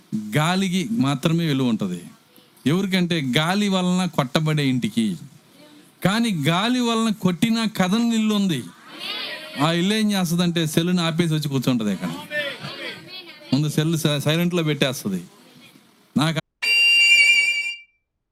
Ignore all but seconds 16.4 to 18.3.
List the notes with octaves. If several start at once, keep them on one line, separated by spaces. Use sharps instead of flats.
D7 F7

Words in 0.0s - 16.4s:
గాలికి మాత్రమే విలువ ఉంటుంది. ఎవరికంటే గాలి వలన కొట్టబడే ఇంటికి. కానీ గాలి వలన కొట్టిన కథన ఇల్లు ఉంది ఆ ఇల్లు ఏం చేస్తుందంటే సెల్లుని ఆపేసి వచ్చి కూర్చుంటుంది ఇక్కడ ముందు సెల్ సైలెంట్లో పెట్టేస్తుంది. నాకు